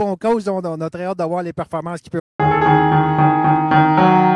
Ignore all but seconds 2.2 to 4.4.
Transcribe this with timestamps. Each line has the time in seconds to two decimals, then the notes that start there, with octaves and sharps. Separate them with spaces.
2.40 D#2 G#4
2.51 A4
2.61 D#3 G#4
2.92 D#3
3.18 D#3
3.44 D#3
3.71 D#3
3.97 F#3